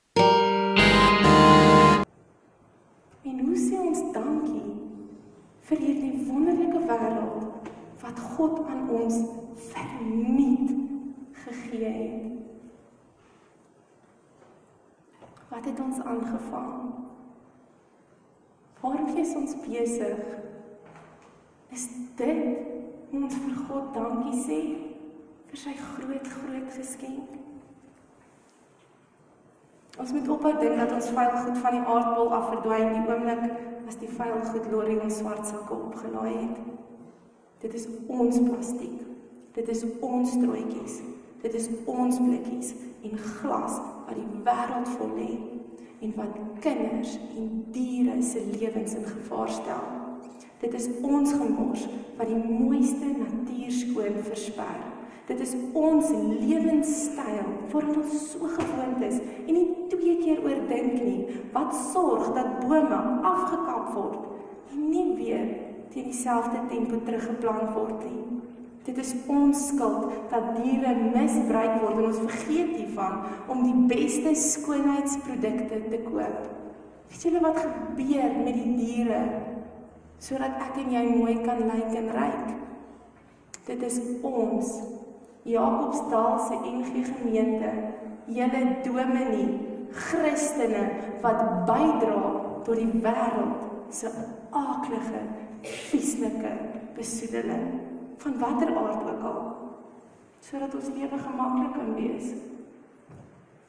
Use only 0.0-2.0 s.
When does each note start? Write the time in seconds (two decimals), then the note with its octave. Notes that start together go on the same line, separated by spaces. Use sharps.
0.16 G3 A#4
0.78 G1 E3 G#3 G5
1.23 D#2 D3 D#3 F4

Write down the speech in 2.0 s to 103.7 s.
En hoe sê ons dankie vir hierdie wonderlike wêreld wat God aan ons verniet gegee het? Wat het ons aangevang? Waarmee is ons besig? Is dit hoe ons vir God dankie sê vir sy groot groot geskenk? Ons moet ophou dink dat ons vuil goed van die aardbol af verdwyn die oomblik as die vuil goed lorry ons swart sakke opgelaai het. Dit is ons plastiek. Dit is ons strooitjies. Dit is ons blikkies en glas wat die wêreld vol lê en wat kinders en diere se lewens in gevaar stel. Dit is ons gemors wat die mooiste natuur skoon versper. Dit is ons lewenstyl waaraan ons so gewoond is en nie twee keer oordink nie wat sorg dat bome afgekap word en nie weer teen dieselfde tempo teruggeplant word nie. Dit is ons skuld dat diere misbruik word en ons vergeet hiervan om die beste skoonheidsprodukte te koop. Weet julle wat gebeur met die diere sodat ek en jy mooi kan lyk en ryk? Dit is ons Jakobsdal se NG gemeente, julle dominee, Christene wat bydra tot die wêreld se aaklige, vieslike besoedeling van watter aard ook al sodat ons lewe gemaklik kan wees.